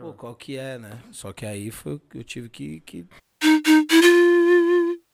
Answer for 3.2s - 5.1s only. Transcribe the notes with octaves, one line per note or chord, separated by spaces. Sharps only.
D#4
D#4
E4
F4